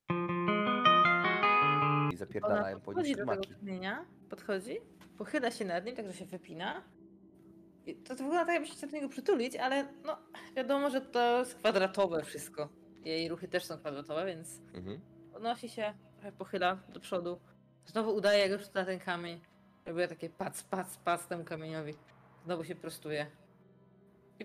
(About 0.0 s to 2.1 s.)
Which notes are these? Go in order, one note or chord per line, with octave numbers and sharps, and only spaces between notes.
F3
F3
G#3
B3
F3 D#5
F3 F5
G#3 F#4
B3 G#4
D3
D3